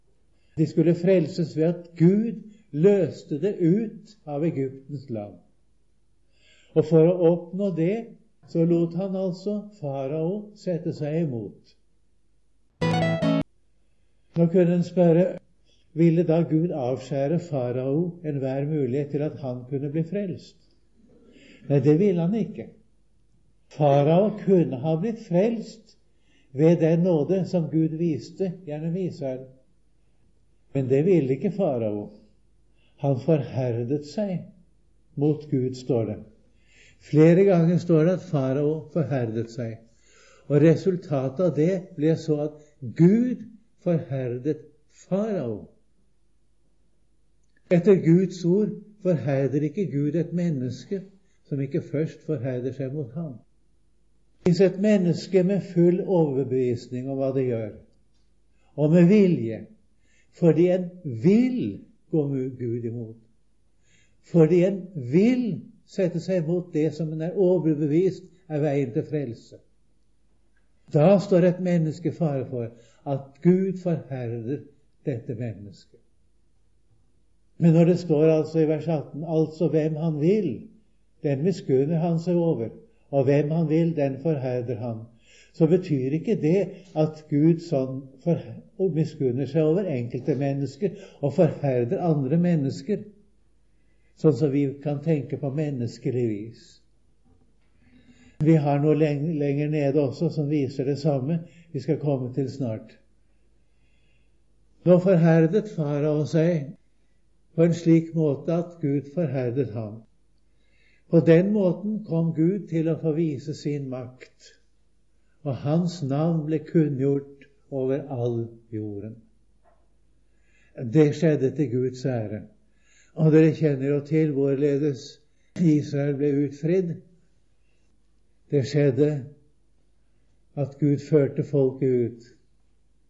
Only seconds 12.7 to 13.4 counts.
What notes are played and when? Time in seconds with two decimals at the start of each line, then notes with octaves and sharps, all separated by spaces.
12.81 A2 E3 B3 B4
12.93 F#5
13.02 E5
13.22 E3 A3 C#4 D#5